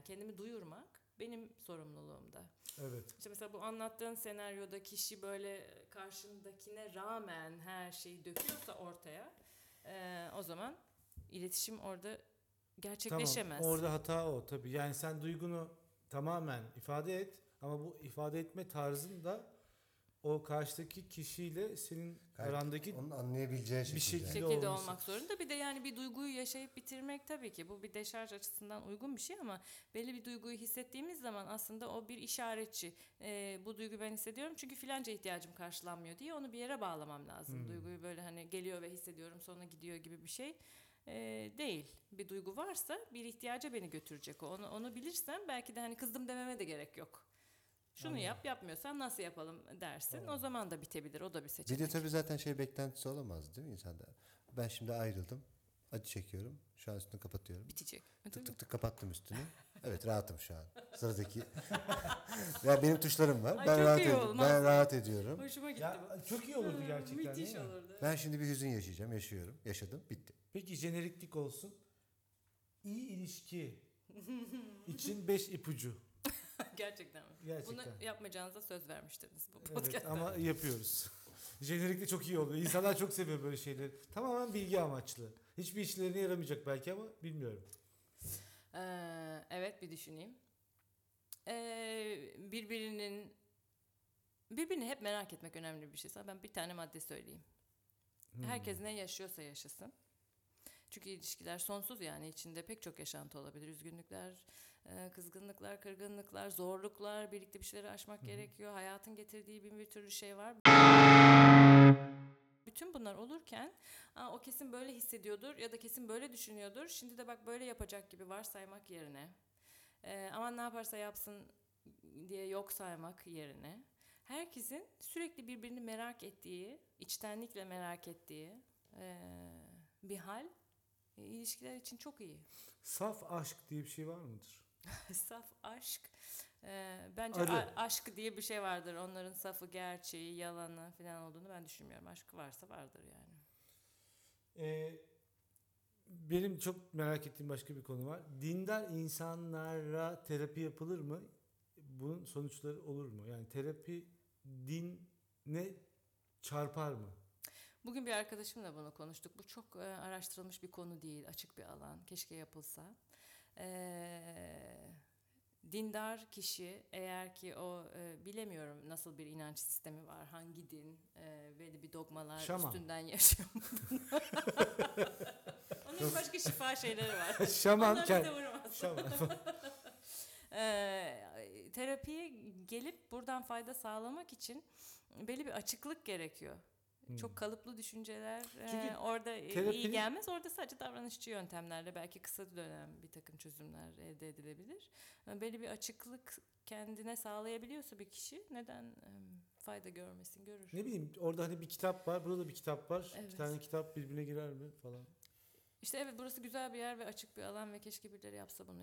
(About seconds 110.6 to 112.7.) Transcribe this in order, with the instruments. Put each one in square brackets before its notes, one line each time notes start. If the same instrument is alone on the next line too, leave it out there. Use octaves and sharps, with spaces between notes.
[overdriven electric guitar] C#3 A4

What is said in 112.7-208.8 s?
Bütün bunlar olurken o kesin böyle hissediyordur ya da kesin böyle düşünüyordur. Şimdi de bak böyle yapacak gibi varsaymak yerine e, aman ne yaparsa yapsın diye yok saymak yerine herkesin sürekli birbirini merak ettiği, içtenlikle merak ettiği e, bir hal e, ilişkiler için çok iyi. Saf aşk diye bir şey var mıdır? Saf aşk. e, bence Arı. aşk diye bir şey vardır. Onların safı, gerçeği, yalanı falan olduğunu ben düşünmüyorum. Aşk varsa vardır yani. Ee, benim çok merak ettiğim başka bir konu var. Dindar insanlara terapi yapılır mı? Bunun sonuçları olur mu? Yani terapi dine çarpar mı? Bugün bir arkadaşımla bunu konuştuk. Bu çok e, araştırılmış bir konu değil, açık bir alan. Keşke yapılsa. Ee, dindar kişi eğer ki o e, bilemiyorum nasıl bir inanç sistemi var, hangi din e, belli bir dogmalar Şaman. üstünden yaşıyor. Onun başka şifa şeyleri var. Şaman Onlar kel- bize vurmaz. Şaman. Ee, terapiye gelip buradan fayda sağlamak için belli bir açıklık gerekiyor. Çok kalıplı düşünceler e, Çünkü orada e, iyi terapinin- gelmez. Orada sadece davranışçı yöntemlerle belki kısa dönem bir takım çözümler elde edilebilir. Belli bir açıklık kendine sağlayabiliyorsa bir kişi neden e, fayda görmesin görür. ne bileyim orada hani bir kitap var, burada da bir kitap var. Evet. İki tane kitap birbirine girer mi falan. İşte evet burası güzel bir yer ve açık bir alan ve keşke birileri yapsa bunu